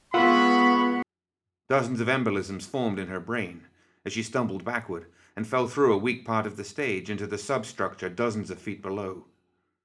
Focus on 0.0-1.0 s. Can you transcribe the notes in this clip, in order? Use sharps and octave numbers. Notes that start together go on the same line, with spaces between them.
G#3 B3 F4 F#5 B5 C#6 E6